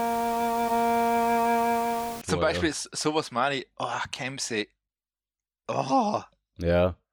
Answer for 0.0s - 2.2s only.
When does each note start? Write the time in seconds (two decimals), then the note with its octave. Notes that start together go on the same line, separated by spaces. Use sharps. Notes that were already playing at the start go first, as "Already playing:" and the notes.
Already playing: A#3
0.69 A#3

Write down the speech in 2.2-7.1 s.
Zum war, Beispiel ja. sowas meine ich, oh, Kämse, oh. Ja.